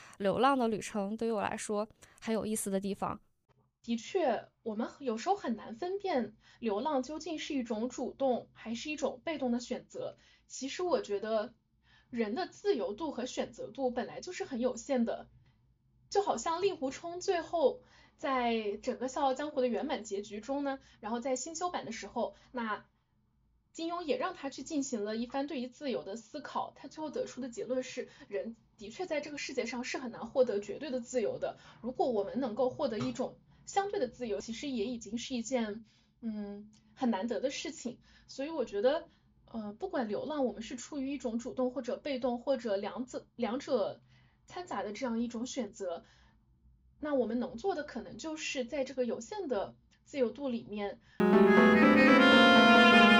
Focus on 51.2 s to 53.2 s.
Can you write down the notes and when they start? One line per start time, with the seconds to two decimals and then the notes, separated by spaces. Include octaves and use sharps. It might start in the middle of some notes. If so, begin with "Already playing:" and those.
Already playing: F#3 G#3
51.33 G3 A3
51.45 G#4
51.57 A3 B3
51.75 D#4
51.82 C4 D4 E4
51.96 C4 D#4
52.07 B3 C#4 E4
52.19 F4
52.32 A#3 C4
52.56 A3 B3
52.66 A#3
52.74 A3 B3
52.92 G#3 A#3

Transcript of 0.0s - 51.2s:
流浪的旅程对于我来说很有意思的地方。的确，我们有时候很难分辨流浪究竟是一种主动还是一种被动的选择。其实我觉得人的自由度和选择度本来就是很有限的，就好像令狐冲最后在整个《笑傲江湖》的圆满结局中呢，然后在新修版的时候，那金庸也让他去进行了一番对于自由的思考，他最后得出的结论是，人的确在这个世界上是很难获得绝对的自由的。如果我们能够获得一种相对的自由其实也已经是一件嗯很难得的事情，所以我觉得呃不管流浪我们是出于一种主动或者被动或者两者两者掺杂的这样一种选择，那我们能做的可能就是在这个有限的自由度里面，